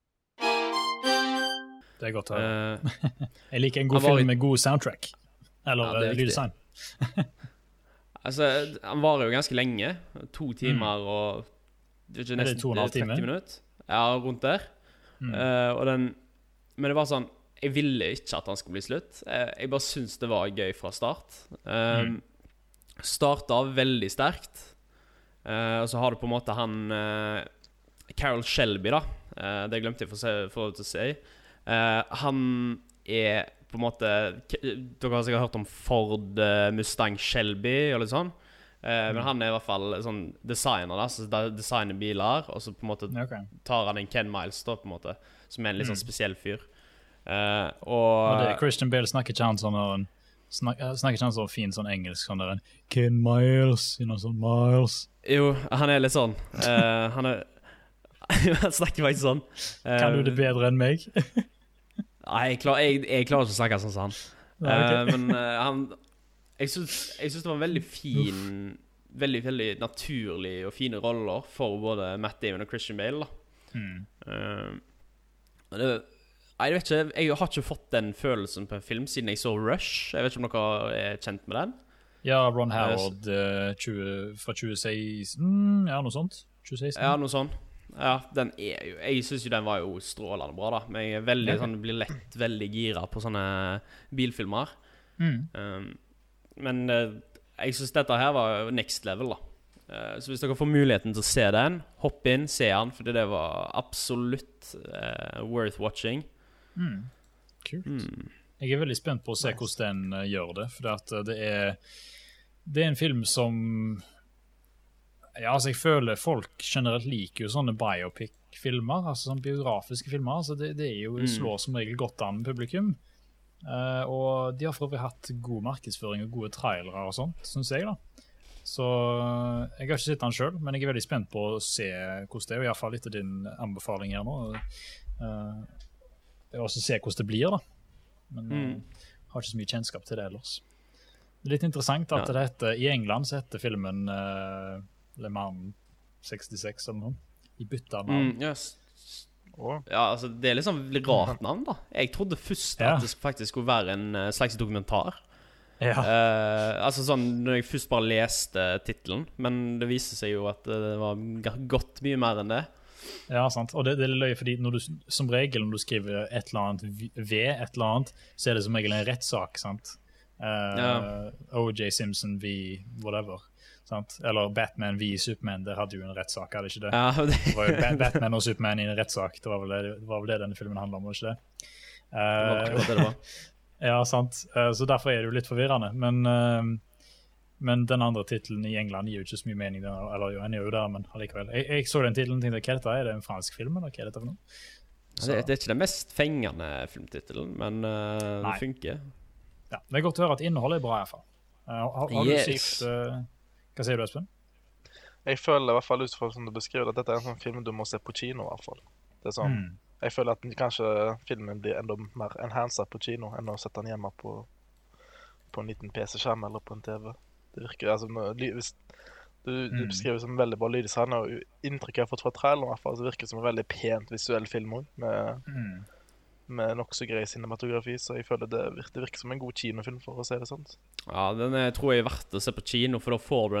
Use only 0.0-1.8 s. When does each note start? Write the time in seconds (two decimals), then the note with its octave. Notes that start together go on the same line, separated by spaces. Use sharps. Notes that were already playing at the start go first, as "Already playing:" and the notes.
0.41 A#3 E4 G4 G#5
0.73 C6
1.04 C4 G4 G6
1.36 G6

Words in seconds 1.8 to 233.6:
Det er godt å høre. Jeg liker en god film med god soundtrack. Eller Ja, lyddesign. altså, han varer jo ganske lenge. To timer og det er ikke Mm. Er det nesten to og en halv 30 minutter. Ja, rundt der. Mm. Eh, og den Men det var sånn Jeg ville ikke at han skulle bli slutt. Eh, jeg bare syns det var gøy fra start. Um, Mm. Starta veldig sterkt. Uh, og så har du på en måte han uh, Carol Shelby, da. Uh, det glemte jeg for, å si. Uh, han er på en måte Dere har sikkert hørt om Ford Mustang Shelby og litt sånn. Eh, Men han er i hvert fall sånn designer, da. Så de- designer biler, og så på en måte okay. tar han en Ken Miles, da, på en måte. Som er en litt sånn Mm. spesiell fyr. Uh, Og og det, Christian Bale snakker ikke han sånn og- snak, eh, Snakker ikke han sånn fin sånn engelsk sånn der en Ken Miles, you know, sånn Miles Jo, han er litt sånn. Uh, han er Han snakker faktisk sånn. Kan du det bedre enn meg? Nei, jeg, klar, jeg, jeg klarer ikke å snakke sånn som han. Nei, ok. Eh, men han Jeg syns, det var en veldig fin Veldig veldig naturlig og fine roller for både Matt Damon og Christian Bale. da Mm. Uh, det, jeg vet ikke Jeg har ikke fått den følelsen på en film siden jeg så Rush. Jeg vet ikke om dere er kjent med den? Ja, Ron Howard uh, 20, fra 2016 mm, Ja, noe sånt. 2016. Ja, noe sånt. Ja, den er jo Jeg syns jo den var jo strålende bra, da. Men jeg veldig sånn blir lett veldig gira på sånne bilfilmer. Mm. Um, men eh, jeg syns dette her var next level, da. Eh, så hvis dere får muligheten til å se den, hopp inn, se den, fordi det var absolutt uh, worth watching. Mm. Kult. Mm. Jeg er veldig spent på å se hvordan den gjør det. For det, er Det er en film som Ja, altså, jeg føler folk generelt liker jo sånne biopic-filmer, altså sånne biografiske filmer. så det, det er jo, slår som regel godt an publikum. Eh, og de har for øvrig hatt god markedsføring og gode trailere og sånt, syns jeg, da. Så eh, jeg har ikke sett den sjøl, men jeg er veldig spent på å se hvordan det er. Iallfall etter din anbefaling her nå. Uh, jeg vil også se hvordan det blir, da. Men Mm. har ikke så mye kjennskap til det ellers. Det er litt interessant at Ja. det heter, i England så heter filmen uh, Le Mans 66 eller noe. I bytta navn. Mm, yes. Å, Ja, altså, det er liksom litt rart navn, da. Jeg trodde først Ja. at det faktisk skulle være en eh, slags dokumentar. Ja. Uh, altså sånn Når jeg først bare leste tittelen, men det viste seg jo at det var Gått godt mye mer enn det. Ja, sant. Og det, det er løye, fordi du, som regel når du skriver et eller annet ved et eller annet, så er det som regel en rettssak, sant? Uh, Ja. OJ Simpson v whatever. Sant? Eller Batman v Superman, det hadde jo en rettssak, hadde ikke det? Ja, det, Det var jo Batman og Superman i en rettssak, det var vel det, var vel det denne filmen handla om, var det ikke det? var Eh, det det var. ja, sant. Uh, så derfor er det jo litt forvirrende. Men, uh, men den andre tittelen i England gir jo ikke så mye mening. Den, eller jo, den gjør jo det, men allikevel. Jeg, jeg så den tittelen og tenkte hva er dette? Er det en fransk film, eller hva er dette for noe? Det, det er ikke den mest fengende filmtittelen, men eh, det funker. Ja, det er godt å høre at innholdet er bra, iallfall. Uh, har, har Yes. du eh, Hva sier du, Espen? Jeg føler i hvert fall ut fra som du beskriver at dette er en sånn film du må se på kino. i hvert fall. Det er sånn, Mm. Jeg føler at kanskje filmen blir enda mer enhansa på kino enn å sette den hjemme på, på en liten PC-skjerm eller på en TV. Det virker, altså, hvis du, du Mm. beskriver det som veldig bra lyddesign, og inntrykket jeg har fått fra traileren, i hvert fall, så virker det som en veldig pent visuell film òg, med, Mm. Med nokså grei cinematografi. Så jeg føler det virker, virker som en god kinofilm, for å si det sånn. Ja, den er, tror jeg er verdt å se på kino, for da får du